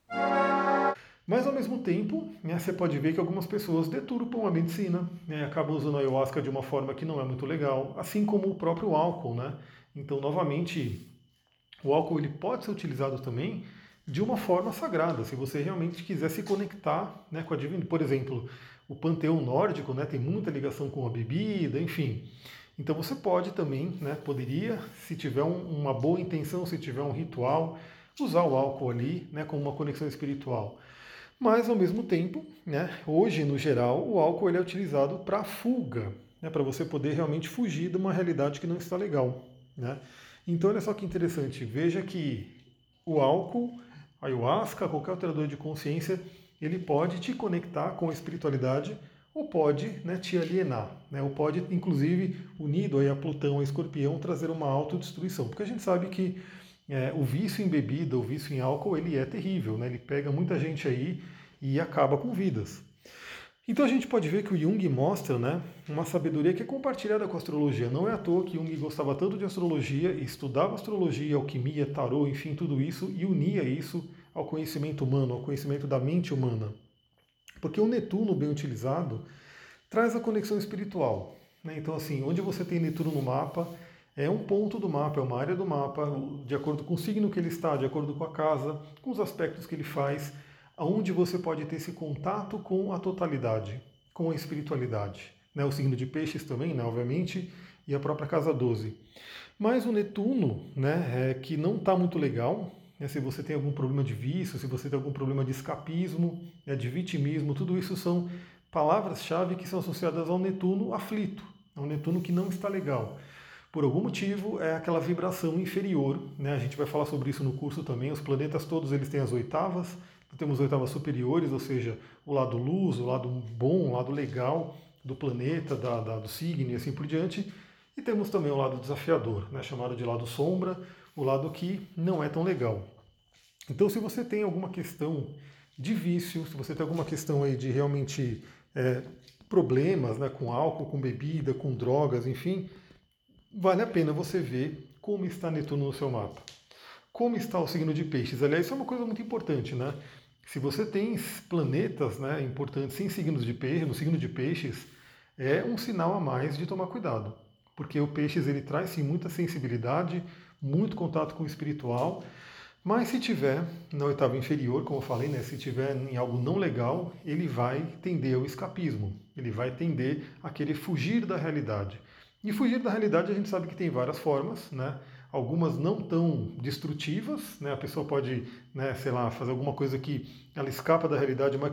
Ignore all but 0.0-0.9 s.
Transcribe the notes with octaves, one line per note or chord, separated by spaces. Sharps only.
A#2 G3 C#4 F5
C#5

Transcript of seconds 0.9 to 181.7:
Mas ao mesmo tempo, né, você pode ver que algumas pessoas deturpam a medicina, né, acabam usando a ayahuasca de uma forma que não é muito legal, assim como o próprio álcool, né? Então, novamente, o álcool ele pode ser utilizado também de uma forma sagrada, se você realmente quiser se conectar né, com a divindade. Por exemplo, o panteão nórdico né, tem muita ligação com a bebida, enfim. Então você pode também, né, poderia, se tiver um, uma boa intenção, se tiver um ritual, usar o álcool ali né, como uma conexão espiritual. Mas, ao mesmo tempo, né, hoje, no geral, o álcool ele é utilizado para fuga, né, para você poder realmente fugir de uma realidade que não está legal. Né? Então, olha só que interessante. Veja que o álcool, a ayahuasca, qualquer alterador de consciência, ele pode te conectar com a espiritualidade ou pode né, te alienar, né, ou pode, inclusive, unido aí a Plutão, a Escorpião, trazer uma autodestruição. Porque a gente sabe que é, o vício em bebida, o vício em álcool, ele é terrível, né? ele pega muita gente aí e acaba com vidas. Então a gente pode ver que o Jung mostra né, uma sabedoria que é compartilhada com a astrologia. Não é à toa que Jung gostava tanto de astrologia, estudava astrologia, alquimia, tarô, enfim, tudo isso, e unia isso ao conhecimento humano, ao conhecimento da mente humana. Porque o Netuno, bem utilizado, traz a conexão espiritual. Né? Então, assim, onde você tem Netuno no mapa, é um ponto do mapa, é uma área do mapa, de acordo com o signo que ele está, de acordo com a casa, com os aspectos que ele faz, aonde você pode ter esse contato com a totalidade, com a espiritualidade. Né? O signo de peixes também, né, obviamente, e a própria casa 12. Mas o Netuno, né, é que não está muito legal, né, se você tem algum problema de vício, se você tem algum problema de escapismo, né, de vitimismo, tudo isso são palavras-chave que são associadas ao Netuno aflito, ao Netuno que não está legal por algum motivo é aquela vibração inferior. Né? A gente vai falar sobre isso no curso também. Os planetas todos eles têm as oitavas. Então, temos oitavas superiores, ou seja, o lado luz, o lado bom, o lado legal do planeta, da, da, do signo e assim por diante. E temos também o lado desafiador, né? chamado de lado sombra, o lado que não é tão legal. Então, se você tem alguma questão de vício, se você tem alguma questão aí de realmente é, problemas né, com álcool, com bebida, com drogas, enfim, vale a pena você ver como está Netuno no seu mapa. Como está o signo de peixes? Aliás, isso é uma coisa muito importante, né? Se você tem planetas né, importantes em signos de peixes, no signo de peixes, é um sinal a mais de tomar cuidado. Porque o peixes ele traz sim muita sensibilidade, muito contato com o espiritual, Mas se tiver na oitava inferior, como eu falei, né, se tiver em algo não legal, ele vai tender ao escapismo, ele vai tender a querer fugir da realidade. E fugir da realidade a gente sabe que tem várias formas, né? Algumas não tão destrutivas, né? A pessoa pode, né, sei lá, fazer alguma coisa que ela escapa da realidade, mas